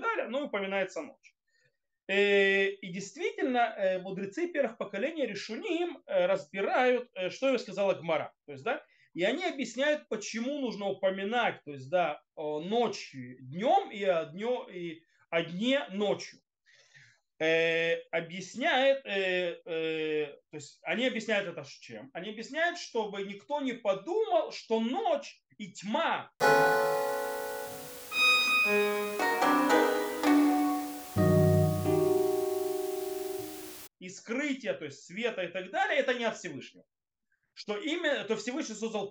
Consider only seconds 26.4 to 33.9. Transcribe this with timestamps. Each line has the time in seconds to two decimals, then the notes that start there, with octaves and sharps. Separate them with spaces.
26.41 B3 C#4 F4 A4 B4
28.13 D#6
28.65 G#3
29.19 F#4 A#4
29.42 F#3 G3 C4 D4
29.70 D#4 G#4 A#4 B4
30.23 D4 F#4
31.16 G2 D#3 F#3 F#4 D#5
31.85 D#4 F#4 G4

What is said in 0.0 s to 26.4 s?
далее, но упоминается ночь. Э, и действительно, э, мудрецы первых поколений решуним э, разбирают, что я сказала Гмара. То есть, да, и они объясняют, почему нужно упоминать, то есть, да, ночью днем и о, дне, и о дне ночью. Э, объясняет, э, э, то есть они объясняют это чем? Они объясняют, чтобы никто не подумал, что ночь и тьма,